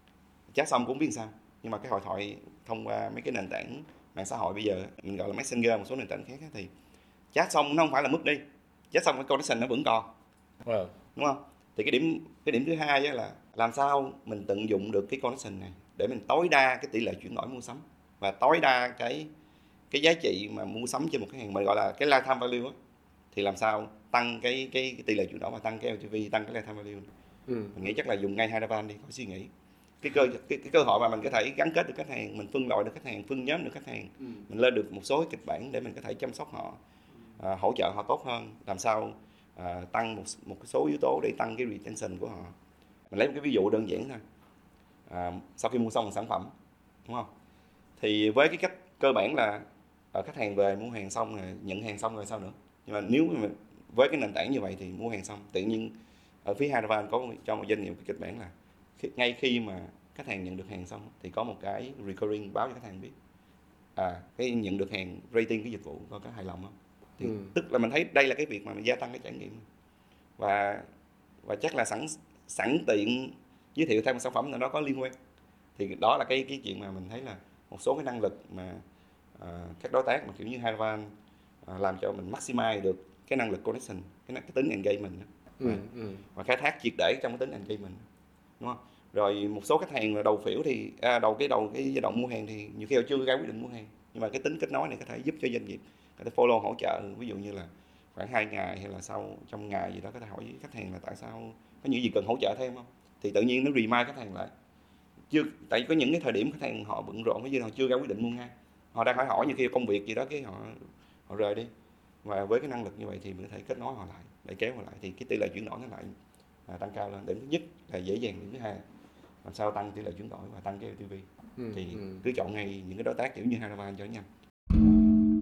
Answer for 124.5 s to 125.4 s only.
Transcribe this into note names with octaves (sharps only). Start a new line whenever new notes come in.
A3 D#4